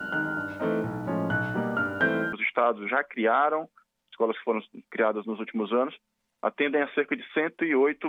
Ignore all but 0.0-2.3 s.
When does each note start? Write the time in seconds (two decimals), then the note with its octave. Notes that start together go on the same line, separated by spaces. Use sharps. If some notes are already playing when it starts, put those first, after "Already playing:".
Already playing: F6 F#6
0.12 D#3 G#3 F#6
0.36 G2
0.59 E3 A3 C4 D#4
0.83 B1
1.06 A2 F3 G#3 C#4
1.30 B1 F#6
1.54 B2 G3 A#3
1.77 G2 F6
2.00 E3 A3 C4 E4 G6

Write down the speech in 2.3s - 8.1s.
os estados já criaram, escolas que foram criadas nos últimos anos, atendem a cerca de 108